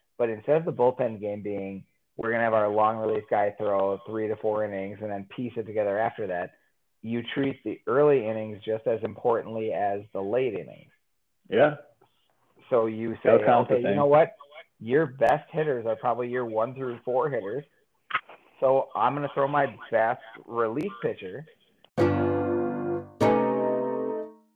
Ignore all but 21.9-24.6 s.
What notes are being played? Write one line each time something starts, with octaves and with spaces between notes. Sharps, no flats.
G1 F3 B3 C#4 D4 F4
C3 A3 B3 C#4 D#4 A#5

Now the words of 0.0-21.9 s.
But instead of the bullpen game being we're gonna have our long relief guy throw three to four innings and then piece it together after that, you treat the early innings just as importantly as the late innings. Yeah. So you say, That'll count the okay, you know what? Your best hitters are probably your one through four hitters. So I'm going to throw my best relief pitcher